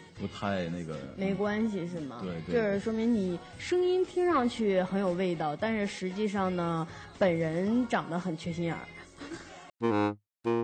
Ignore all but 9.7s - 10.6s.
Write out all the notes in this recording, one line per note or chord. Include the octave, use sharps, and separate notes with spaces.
A#2
G#2
A#2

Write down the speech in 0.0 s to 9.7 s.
不太那个。没关系是吗？对对就是说明你声音听上去很有味道，但是实际上呢，本人长得很缺心眼儿，